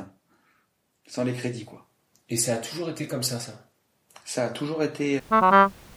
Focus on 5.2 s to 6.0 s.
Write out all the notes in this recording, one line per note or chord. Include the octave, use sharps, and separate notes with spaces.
A3
F#3
G3